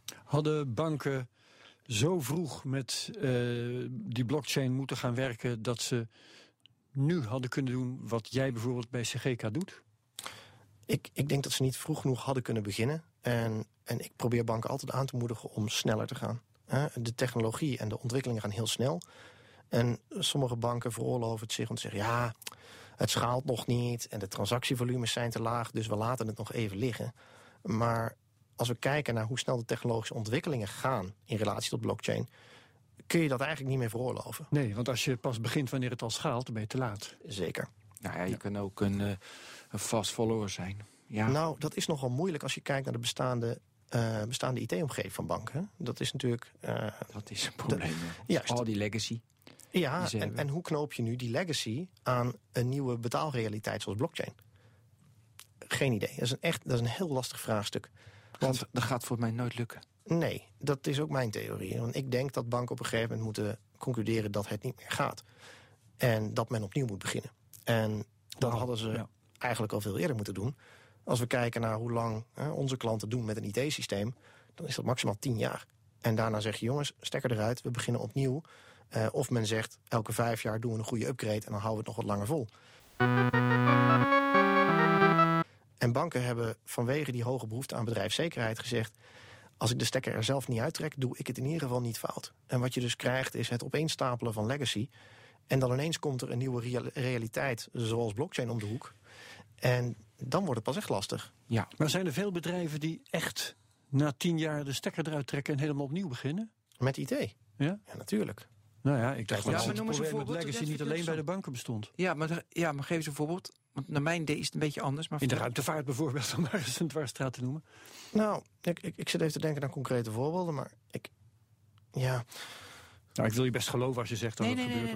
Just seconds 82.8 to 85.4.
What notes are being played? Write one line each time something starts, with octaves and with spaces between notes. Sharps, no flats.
B2 F#4
G4
B2 A#4
A#4
C#4 D5
E5
C#4
C#5
G3 C#5
C#5
E3
A#4
E3 G4
E5